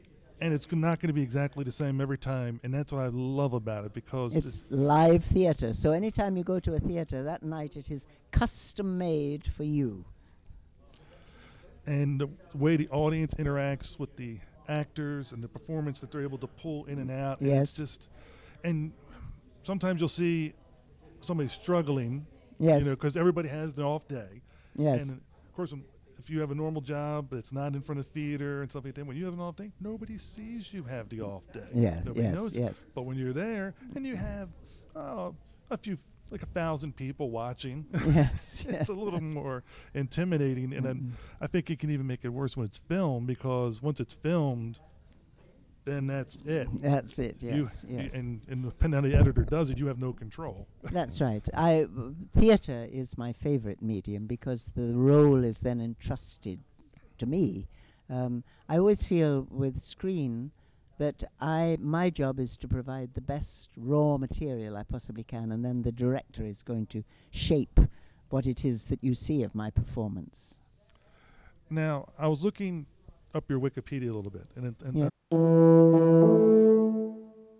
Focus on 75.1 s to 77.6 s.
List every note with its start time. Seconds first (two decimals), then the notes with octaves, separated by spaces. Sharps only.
75.32 E3
75.93 E3
76.24 A3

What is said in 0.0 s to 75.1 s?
and it's not going to be exactly the same every time. And that's what I love about it because it's live theatre. So anytime you go to a theatre that night, it is custom made for you. and the way the audience interacts with the actors and the performance that they're able to pull in and out. and Yes. It's just, and sometimes you'll see somebody struggling. Yes. You know, because everybody has an off day. Yes. And of course, um, if you have a normal job, but it's not in front of theater and stuff like that, when you have an off day, nobody sees you have the off day. Yes, Nobody yes, knows. yes. But when you're there and you have oh, a few, like a thousand people watching, yes. it's a little more intimidating, and then mm-hmm. I think it can even make it worse when it's filmed because once it's filmed, then that's it. That's it. Yes. you, yes. and and depending on the editor does it, you have no control. That's right. I theatre is my favourite medium because the role is then entrusted to me. Um, I always feel with screen that I my job is to provide the best raw material I possibly can, and then the director is going to shape what it is that you see of my performance. Now, I was looking up your Wikipedia a little bit, and, it, and I Yeah.